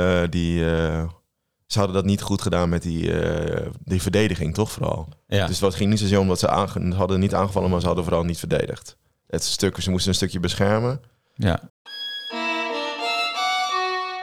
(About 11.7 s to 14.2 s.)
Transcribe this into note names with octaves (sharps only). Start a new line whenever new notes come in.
G#6
A#3 E4
D4 A#4
F5 E6
F#5 D6
F#4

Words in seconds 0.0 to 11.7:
die... ze hadden dat niet goed gedaan met die, die verdediging, toch vooral? ja. Dus het ging niet zozeer omdat ze aange- hadden niet aangevallen, maar ze hadden vooral niet verdedigd. Het stuk, ze moesten een stukje beschermen. Ja.